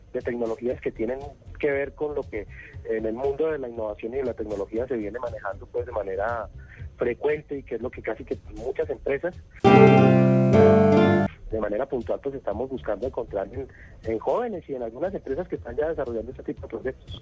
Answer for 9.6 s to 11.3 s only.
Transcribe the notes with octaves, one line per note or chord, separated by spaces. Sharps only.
C3 G3 C4 G4
A4
G4
F4
G2 D3 A3
D4
F4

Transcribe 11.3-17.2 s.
de manera puntual pues estamos buscando encontrar en, en jóvenes y en algunas empresas que están ya desarrollando este tipo de proyectos.